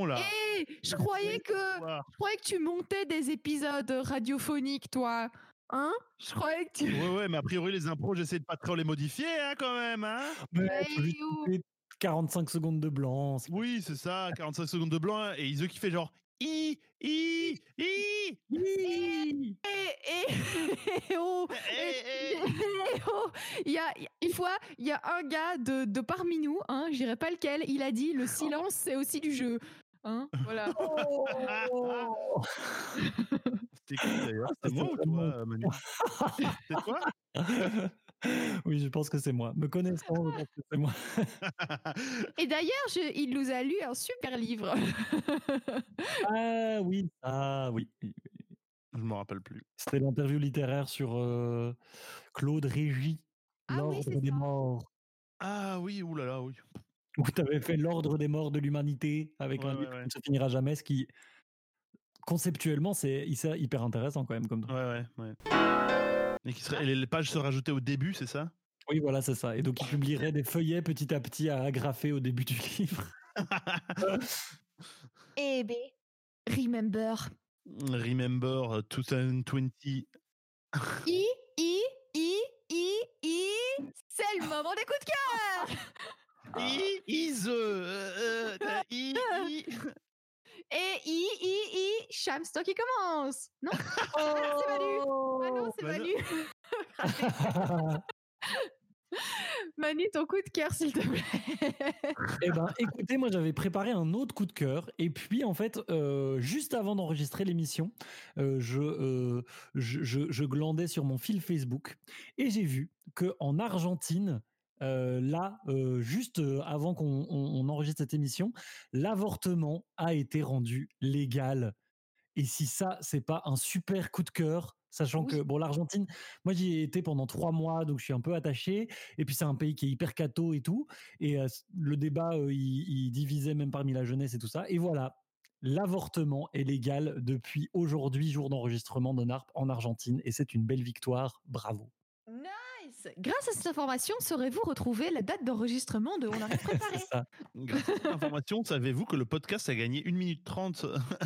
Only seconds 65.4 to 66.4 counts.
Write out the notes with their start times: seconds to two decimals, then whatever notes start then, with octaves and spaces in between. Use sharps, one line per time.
65.46 A4
65.50 B2 G#3 C#4 E4 F#4 G#4
65.88 C5 D5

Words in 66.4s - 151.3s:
Et, qui serait, et les pages se rajoutaient au début, c'est ça? Oui, voilà, c'est ça. Et donc, il publierait des feuillets petit à petit à agrafer au début du livre. Eh ben, remember. Remember 2020. I, I, I, I, I. C'est le moment des coups de cœur. I, is, euh, euh, I, I. Et I, I, I. Shams, toi qui commence. Non c'est Manu. Ah non, c'est Bah. Manu. Manu, ton coup de cœur, s'il te plaît. Eh ben, écoutez, moi j'avais préparé un autre coup de cœur, et puis en fait, euh, juste avant d'enregistrer l'émission, euh, je, euh, je, je, glandais sur mon fil Facebook, et j'ai vu que en Argentine, là, juste avant qu'on on- on enregistre cette émission, l'avortement a été rendu légal. Et si ça, c'est pas un super coup de cœur, sachant Oui. que bon, l'Argentine, moi j'y ai été pendant trois mois, donc je suis un peu attaché. Et puis c'est un pays qui est hyper catho et tout. Et euh, le débat, euh, il, il divisait même parmi la jeunesse et tout ça. Et voilà, l'avortement est légal depuis aujourd'hui, jour d'enregistrement de NARP en Argentine. Et c'est une belle victoire. Bravo. Nice Grâce à cette information, saurez-vous retrouver la date d'enregistrement de On a rien préparé? ça. Grâce à cette information, savez-vous que le podcast a gagné 1 minute 30